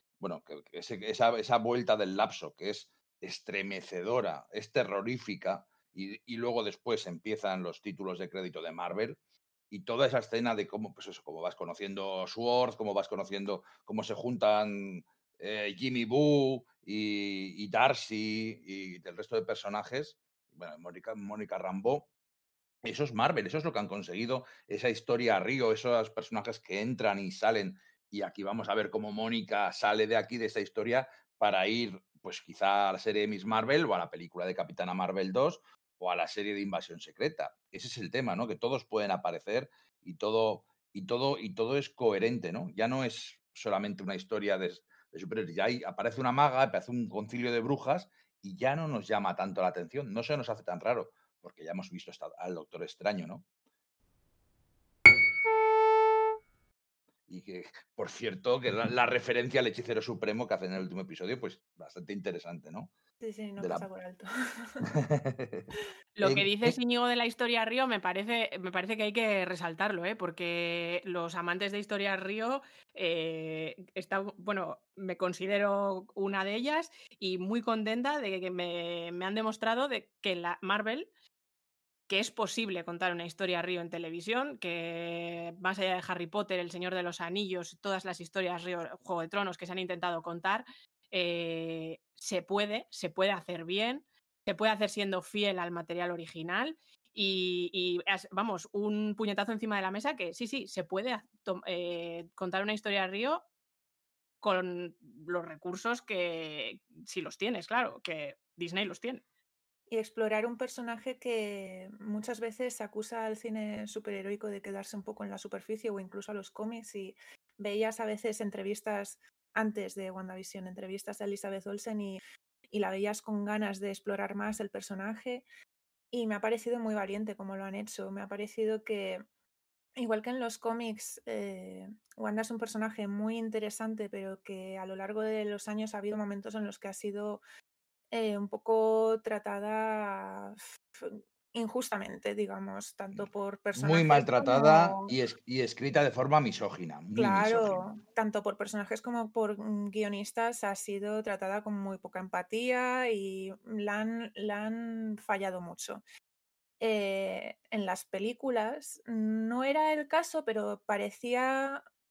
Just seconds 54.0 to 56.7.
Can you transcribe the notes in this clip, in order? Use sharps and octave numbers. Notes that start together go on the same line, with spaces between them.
C#7
A4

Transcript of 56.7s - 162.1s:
Y que, por cierto, que la, la referencia al hechicero supremo que hacen en el último episodio, pues bastante interesante, ¿no? Sí, sí, no de la- pasa por alto. Lo que dices, Íñigo, de la historia Río, me parece, me parece que hay que resaltarlo, ¿eh? porque los amantes de historia Río, eh, está, bueno, me considero una de ellas y muy contenta de que me, me han demostrado de que la Marvel, que es posible contar una historia Río en televisión, que más allá de Harry Potter, El Señor de los Anillos, todas las historias Río, Juego de Tronos que se han intentado contar, eh, se puede, se puede hacer bien, se puede hacer siendo fiel al material original y, vamos, un puñetazo encima de la mesa que sí, sí, se puede eh, contar una historia Río con los recursos que, si los tienes, claro, que Disney los tiene. Y explorar un personaje que muchas veces acusa al cine superheroico de quedarse un poco en la superficie o incluso a los cómics. Y veías a veces entrevistas antes de WandaVision, entrevistas de Elizabeth Olsen y, y la veías con ganas de explorar más el personaje. Y me ha parecido muy valiente como lo han hecho. Me ha parecido que, igual que en los cómics, eh, Wanda es un personaje muy interesante, pero que a lo largo de los años ha habido momentos en los que ha sido eh, un poco tratada injustamente, digamos, tanto por personajes Muy maltratada como- y, es- y escrita de forma misógina. Claro, misógina. tanto por personajes como por mm, guionistas ha sido tratada con muy poca empatía y la han, la han fallado mucho. Eh, en las películas no era el caso, pero parecía,